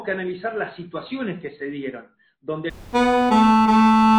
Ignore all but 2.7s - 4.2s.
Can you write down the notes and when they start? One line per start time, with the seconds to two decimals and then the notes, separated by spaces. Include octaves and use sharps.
2.94 B3
3.31 A3
3.67 A3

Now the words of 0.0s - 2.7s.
que analizar las situaciones que se dieron donde